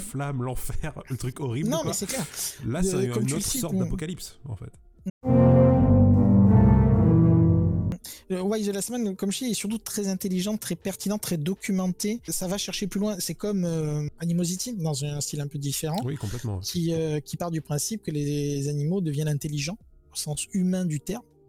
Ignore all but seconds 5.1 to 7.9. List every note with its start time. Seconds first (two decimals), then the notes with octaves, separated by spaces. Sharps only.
5.26 F2 C3 A#3 C4
5.77 G1
6.14 G2 A#2
6.46 C2 A2 C3 A3 A#3
6.95 F#2 A#2 E3
7.37 G#1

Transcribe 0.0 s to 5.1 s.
flammes, l'enfer, le truc horrible. Non, mais c'est clair. Là, de- c'est comme une le autre cites, sorte on- d'apocalypse, en fait.